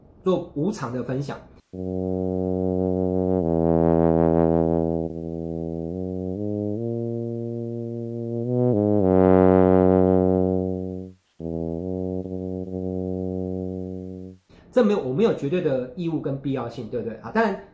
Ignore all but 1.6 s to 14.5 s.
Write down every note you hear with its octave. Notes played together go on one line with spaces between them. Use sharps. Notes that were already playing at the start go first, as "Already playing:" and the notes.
F#2
E2
E2
F#2
G#2
A#2
B2
G#2
F#2
E2
F#2
F#2
F#2